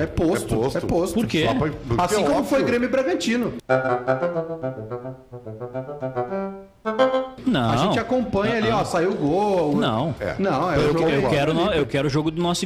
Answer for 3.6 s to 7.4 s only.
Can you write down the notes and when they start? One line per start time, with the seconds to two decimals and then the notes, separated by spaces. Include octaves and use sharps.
3.70 C3
3.84 C3
3.88 B2
4.07 C3
4.21 F3
4.35 E3
4.49 E3
4.63 C3
4.77 A2
4.90 B2
5.04 C3
5.32 B2
5.46 A2
5.60 B2
5.74 C3
5.87 D3
6.01 C3
6.15 B2
6.30 G3
6.85 A3
6.99 C4
7.13 C4